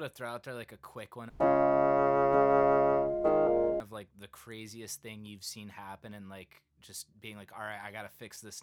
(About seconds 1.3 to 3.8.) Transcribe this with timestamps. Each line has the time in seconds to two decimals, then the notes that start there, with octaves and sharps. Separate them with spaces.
1.40 C#3 G#3 C#4 F4
2.33 G#3 C#4 F4
3.24 D#3 G#3 F4 C#5 F5
3.48 A#2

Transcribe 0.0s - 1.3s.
to throw out there like a quick one